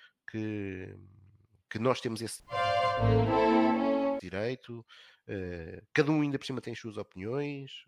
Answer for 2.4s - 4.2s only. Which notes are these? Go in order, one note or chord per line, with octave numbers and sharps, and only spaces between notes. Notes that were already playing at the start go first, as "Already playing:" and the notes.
C5 D5 F5 C6
A1 A3 A#3
A#3 C4 E4 A4
C#4